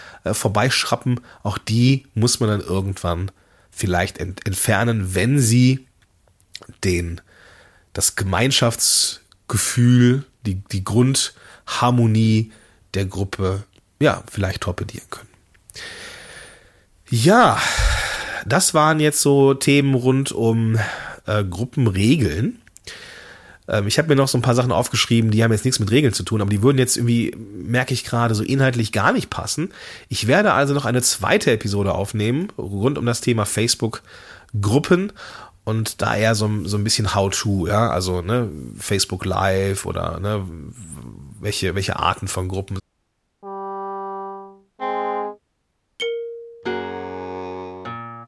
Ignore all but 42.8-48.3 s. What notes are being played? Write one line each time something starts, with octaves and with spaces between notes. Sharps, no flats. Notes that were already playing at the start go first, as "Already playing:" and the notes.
G3
G#3 C4
A#4 C#7 G7
F#2 A#3 F#4 G#4
A#2